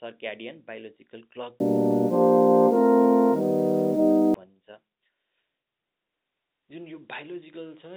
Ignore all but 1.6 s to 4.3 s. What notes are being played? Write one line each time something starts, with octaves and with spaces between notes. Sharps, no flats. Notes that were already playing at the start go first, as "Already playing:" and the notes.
Already playing: B2 G3 A#3 D4
F3 A#3 D4 G4 C5
A3 C4 F4 A#4
D#3 G3 B3
G3 B3 D#4